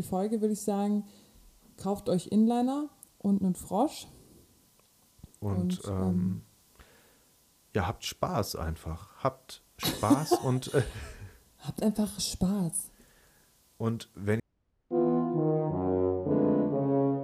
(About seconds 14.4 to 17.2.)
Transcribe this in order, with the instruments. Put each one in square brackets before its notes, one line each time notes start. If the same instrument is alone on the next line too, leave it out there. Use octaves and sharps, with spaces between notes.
[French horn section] E3 B3 F4
D#3
F#2
F2 D3 G#3 A3 B4
C#3